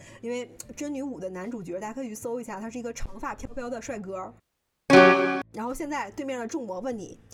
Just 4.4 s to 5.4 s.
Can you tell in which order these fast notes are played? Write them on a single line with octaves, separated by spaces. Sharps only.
C#4 F#3 G4